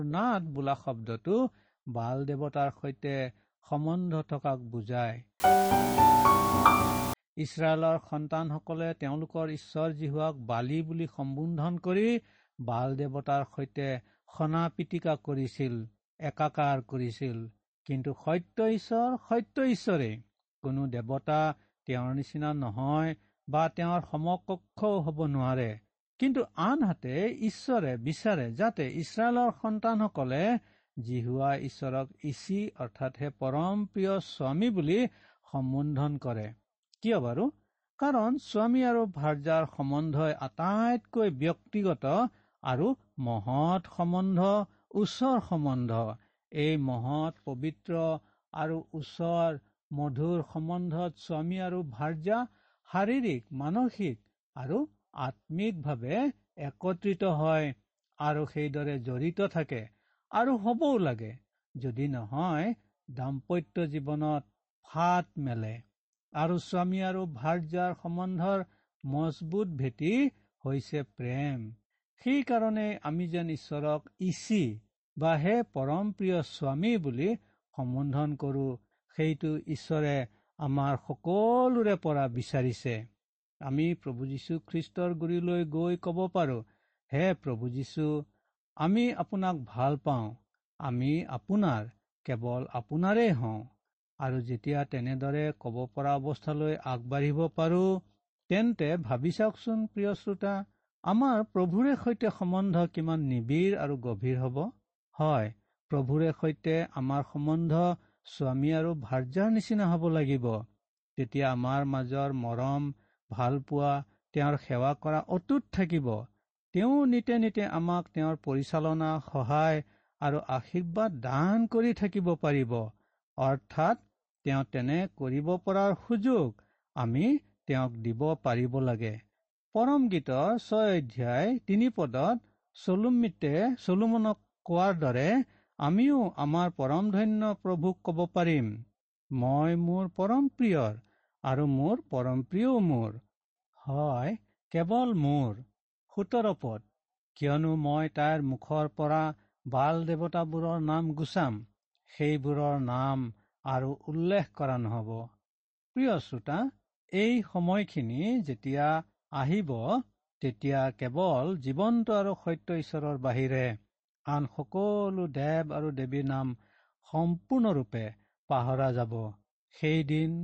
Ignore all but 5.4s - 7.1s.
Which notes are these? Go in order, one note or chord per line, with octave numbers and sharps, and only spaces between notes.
G3 F#5
B1 G5
B1 A5
G3 C#6
B1
D6
B1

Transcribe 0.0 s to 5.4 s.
নাট বোলা শব্দটো বাল দেৱতাৰ সৈতে সম্বন্ধ থকাক বুজায়।